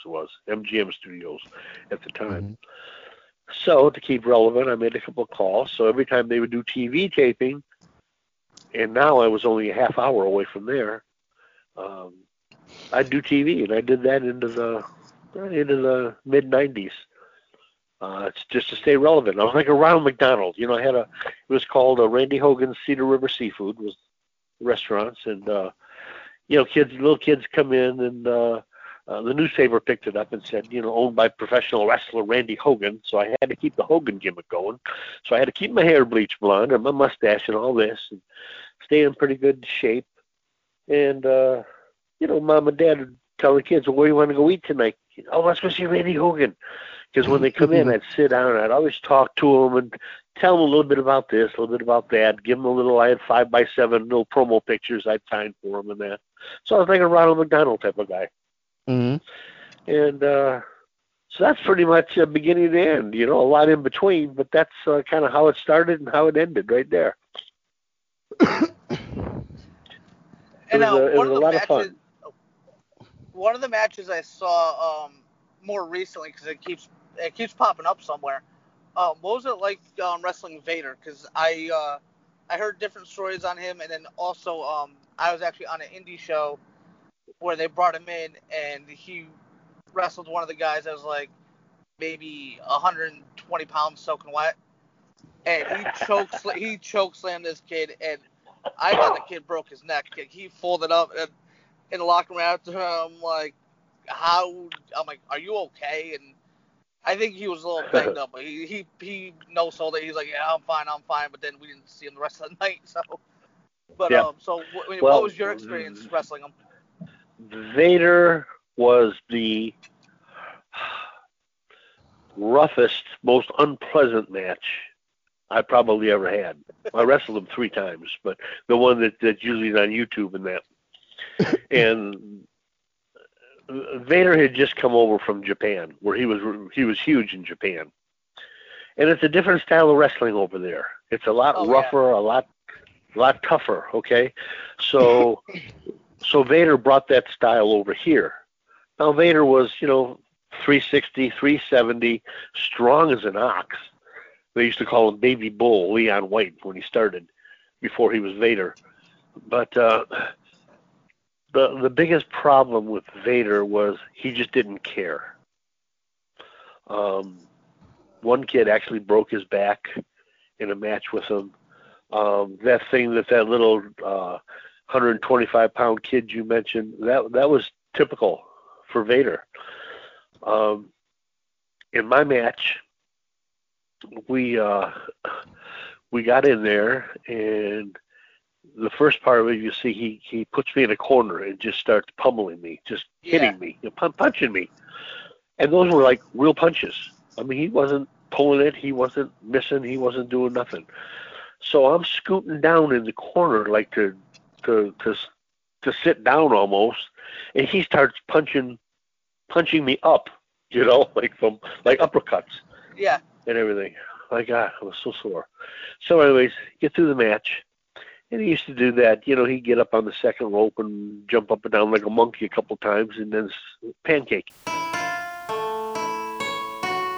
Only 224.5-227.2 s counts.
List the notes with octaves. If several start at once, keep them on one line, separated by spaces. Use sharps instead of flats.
E4
F4
A3
E4
C#5
F#4